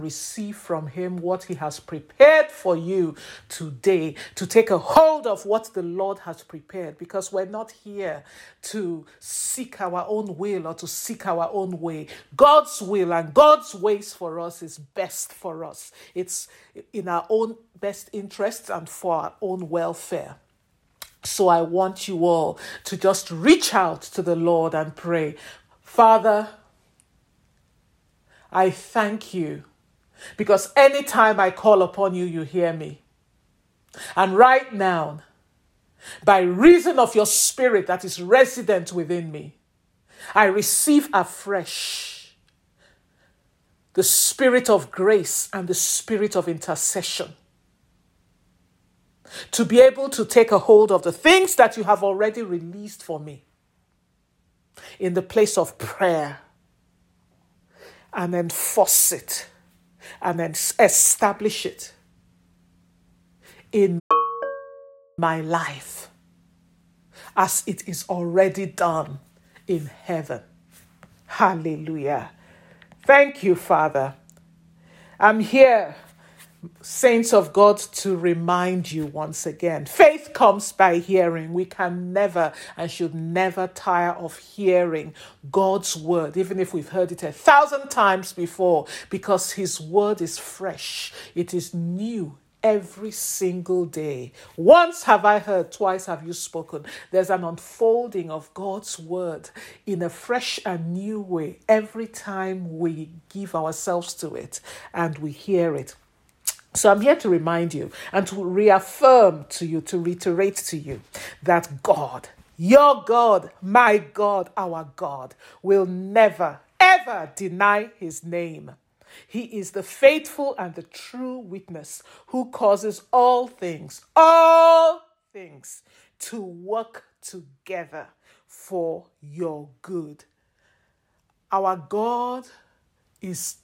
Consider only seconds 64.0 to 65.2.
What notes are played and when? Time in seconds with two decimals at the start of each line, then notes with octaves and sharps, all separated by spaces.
64.11 A#4 C#6
64.42 C#5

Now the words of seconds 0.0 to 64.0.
receive from Him what He has prepared for you today, to take a hold of what the Lord has prepared, because we're not here to seek our own will or to seek our own way. God's will and God's ways for us is best for us, it's in our own best interests and for our own welfare. So I want you all to just reach out to the Lord and pray. Father, I thank you because anytime I call upon you, you hear me. And right now, by reason of your spirit that is resident within me, I receive afresh the spirit of grace and the spirit of intercession to be able to take a hold of the things that you have already released for me in the place of prayer and enforce it and then establish it in